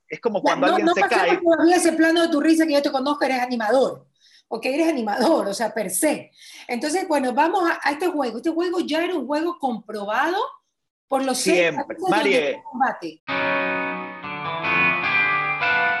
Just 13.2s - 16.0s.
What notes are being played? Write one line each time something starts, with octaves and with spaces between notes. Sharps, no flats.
F#3 B3 C#4 D#4
D3
E3
F2 D3 A3 B3
D3 G4 G#4
B4 F5 F#5 A5